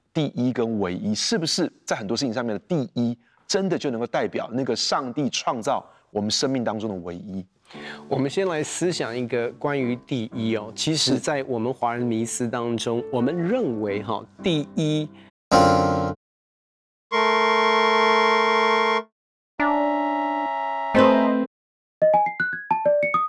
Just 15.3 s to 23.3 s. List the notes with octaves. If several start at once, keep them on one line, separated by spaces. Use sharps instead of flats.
F#2 D3 C4 F4
A3 A#4 C6 C#6
C#4 D4 E5 A#5
A3 C4 A4 B4 C5 D#5
D#5
G#5
C7
F#6
G#6
A5
D5
C#7
D#6